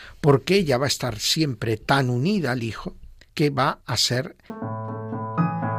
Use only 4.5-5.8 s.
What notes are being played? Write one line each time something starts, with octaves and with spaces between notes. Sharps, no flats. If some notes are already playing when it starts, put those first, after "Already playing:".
Already playing: A3
A2
A3
A2
E3 D#6
A2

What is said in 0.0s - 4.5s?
porque ella va a estar siempre tan unida al Hijo que va a ser